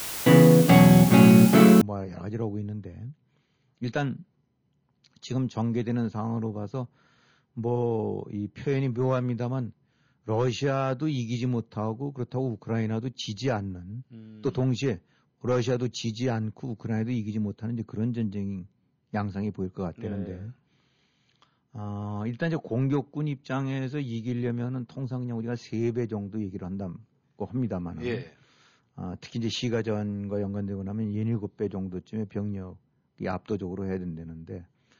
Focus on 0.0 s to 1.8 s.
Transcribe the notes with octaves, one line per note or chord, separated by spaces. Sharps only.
C#3 E3 B3
E2 B2 F#3 C#4 F#4
B1 A2 F#3 C#4
C#2 C#3 F#3 A3 E4